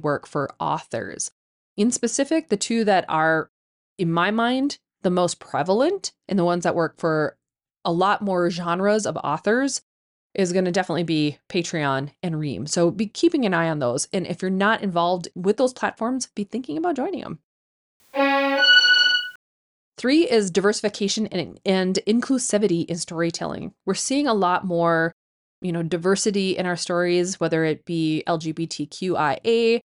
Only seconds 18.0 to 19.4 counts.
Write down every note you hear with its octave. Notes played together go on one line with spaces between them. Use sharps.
C#4
F#6